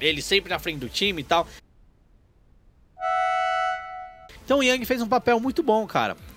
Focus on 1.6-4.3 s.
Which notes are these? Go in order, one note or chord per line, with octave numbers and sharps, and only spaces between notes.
E5 F#5